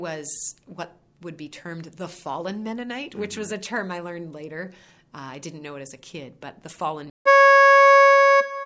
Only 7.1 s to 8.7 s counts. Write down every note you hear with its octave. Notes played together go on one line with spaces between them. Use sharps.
C#5